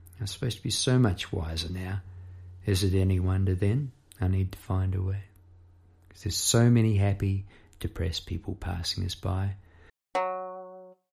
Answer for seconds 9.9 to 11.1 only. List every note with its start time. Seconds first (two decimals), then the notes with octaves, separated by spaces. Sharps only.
10.15 F#3